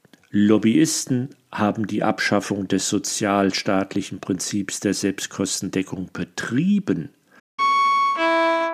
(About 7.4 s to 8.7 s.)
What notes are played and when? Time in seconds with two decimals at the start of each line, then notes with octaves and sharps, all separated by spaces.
7.59 C#6
8.18 E4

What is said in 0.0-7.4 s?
Lobbyisten haben die Abschaffung des sozialstaatlichen Prinzips der Selbstkostendeckung betrieben,